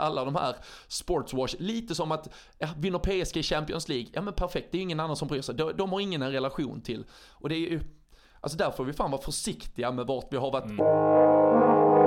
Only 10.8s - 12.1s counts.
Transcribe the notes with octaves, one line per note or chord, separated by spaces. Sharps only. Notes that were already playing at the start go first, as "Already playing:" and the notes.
Already playing: G#2 D#3 G#3
B3
A#3
B3
A#3
B3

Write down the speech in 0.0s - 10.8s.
alla de här sportswash, lite som att, ja, vinner PSG i Champions League, ja men perfekt, det är ingen annan som bryr sig, de, de har ingen en relation till. Och det är ju, Alltså där får vi fan vara försiktiga med vart vi har varit mm.